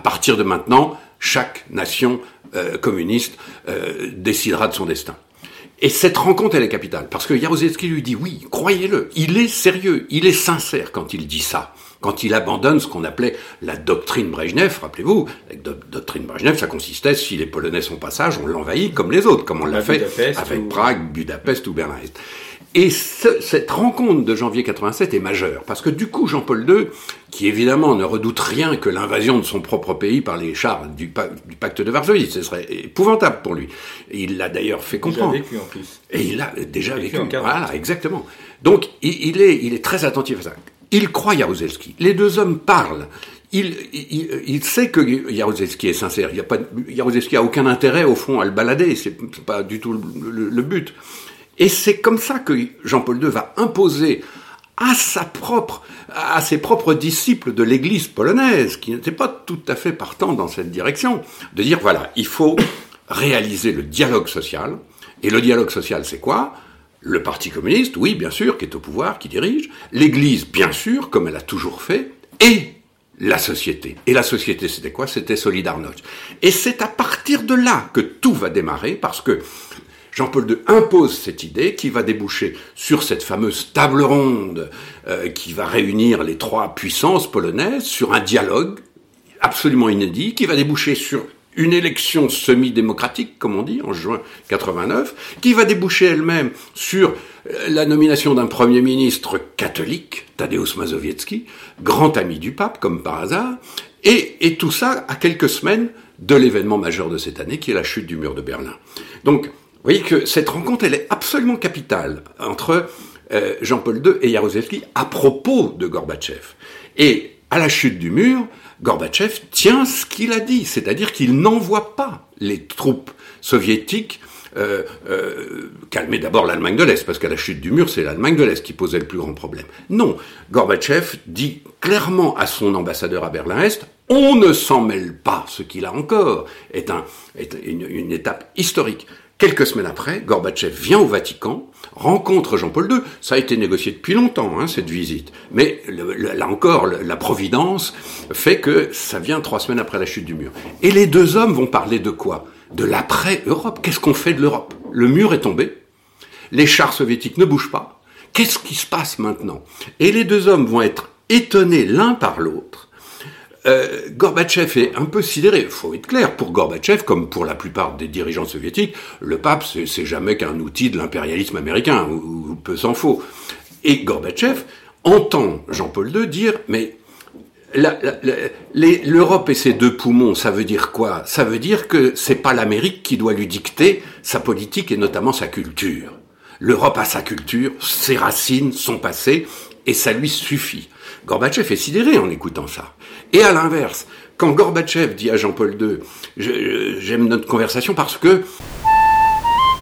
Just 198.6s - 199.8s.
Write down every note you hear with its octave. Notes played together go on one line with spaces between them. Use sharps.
A5
A#5
C6